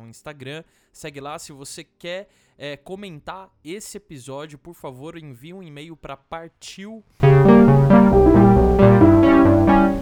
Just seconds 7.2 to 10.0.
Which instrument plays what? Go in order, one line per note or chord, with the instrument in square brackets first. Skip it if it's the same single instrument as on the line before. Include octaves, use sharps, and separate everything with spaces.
[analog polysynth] C#3 [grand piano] G4
[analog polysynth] G3 A#3
C#3
G3 A#3
[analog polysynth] B1 [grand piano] G4
[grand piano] E4
[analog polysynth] A#2 G3 [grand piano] G4
[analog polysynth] B1
A#2 G3
[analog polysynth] G2 [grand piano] E4
[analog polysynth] G3 C#4
G2
G3 C#4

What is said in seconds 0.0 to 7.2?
o Instagram, segue lá. Se você quer é, comentar esse episódio, por favor, envie um e-mail para partiu